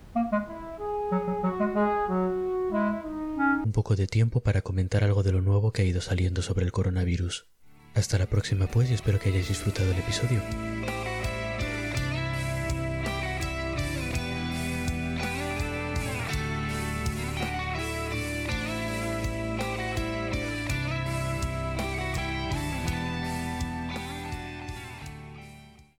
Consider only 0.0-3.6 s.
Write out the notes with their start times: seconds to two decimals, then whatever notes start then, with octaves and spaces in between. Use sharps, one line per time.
0.16 A#3
0.32 G#3
0.48 E4
0.79 G#4
1.12 F#3
1.27 F#3
1.43 F#3 F#4
1.60 G#3
1.75 G#3 G#4
2.07 F#3 F#4
2.71 G#3 E4
3.03 D#4
3.35 C#4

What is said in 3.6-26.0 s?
un poco de tiempo para comentar algo de lo nuevo que ha ido saliendo sobre el coronavirus. Hasta la próxima pues y espero que hayáis disfrutado el episodio.